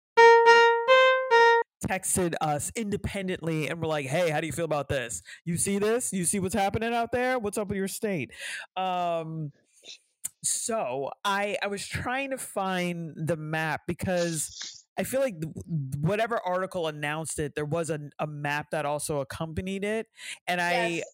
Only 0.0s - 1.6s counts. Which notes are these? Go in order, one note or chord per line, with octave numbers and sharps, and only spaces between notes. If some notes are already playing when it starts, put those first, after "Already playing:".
A#4
A#4
C5
A#4